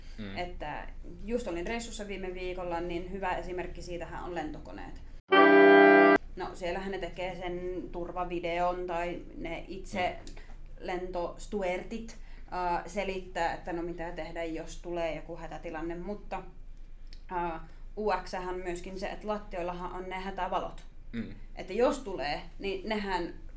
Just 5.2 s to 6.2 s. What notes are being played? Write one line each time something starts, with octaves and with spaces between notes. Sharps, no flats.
G2 E3 G4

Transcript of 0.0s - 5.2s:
Mm. Että just olin reissussa viime viikolla, niin hyvä esimerkki siitähän on lentokoneet.